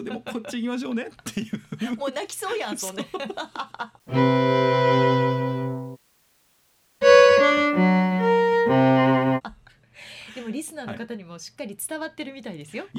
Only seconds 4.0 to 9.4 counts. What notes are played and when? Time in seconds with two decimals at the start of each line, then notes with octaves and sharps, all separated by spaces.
4.10 C3 C4 B4
7.03 B4 C#5
7.40 D4
7.74 F#3
8.20 A#4
8.67 C3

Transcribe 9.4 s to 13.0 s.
でもリスナーの方にもしっかり伝わってるみたいですよ、い。